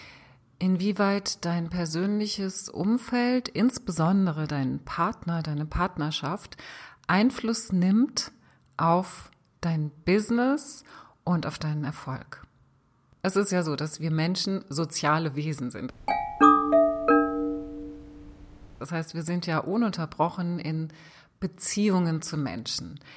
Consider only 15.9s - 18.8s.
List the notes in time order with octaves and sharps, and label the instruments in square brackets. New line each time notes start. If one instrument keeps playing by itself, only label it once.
[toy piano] F5 G5 G#5
D4 A4 D6 D#6
E5
D4 A#4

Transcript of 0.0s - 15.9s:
inwieweit dein persönliches Umfeld, insbesondere dein Partner, deine Partnerschaft, Einfluss nimmt auf dein Business und auf deinen Erfolg. Es ist ja so, dass wir Menschen soziale Wesen sind.